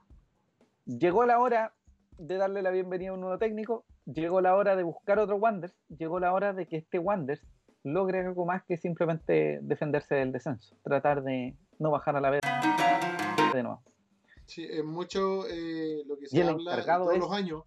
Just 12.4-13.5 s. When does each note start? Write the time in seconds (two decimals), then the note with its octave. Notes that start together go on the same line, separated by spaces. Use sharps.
12.43 C#3 B3
12.62 G3 D#4
12.78 F2 E3 F#3 D4 F5 A#5
13.02 F3
13.19 G#2 F3
13.38 G#3 A3 C4 D#4 F4 A#4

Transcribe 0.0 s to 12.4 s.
Llegó la hora de darle la bienvenida a un nuevo técnico, llegó la hora de buscar otro Wanders, llegó la hora de que este Wanders logre algo más que simplemente defenderse del descenso, tratar de no bajar a la B